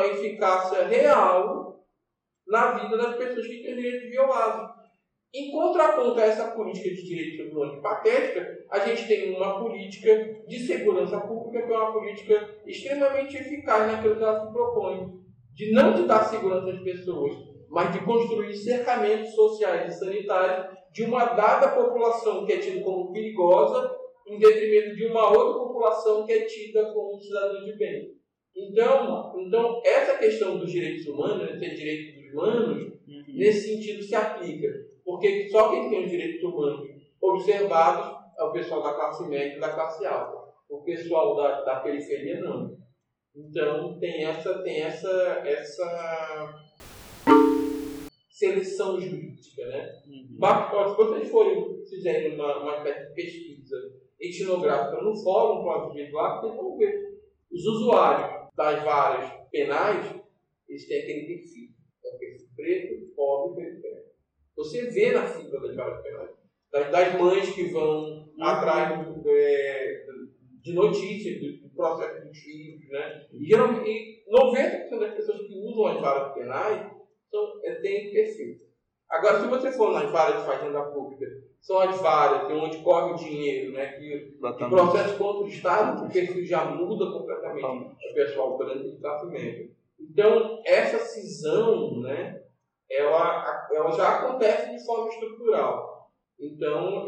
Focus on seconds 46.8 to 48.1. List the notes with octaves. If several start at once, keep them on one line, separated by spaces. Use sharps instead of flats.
C#4 D#4 G#4 A4 D6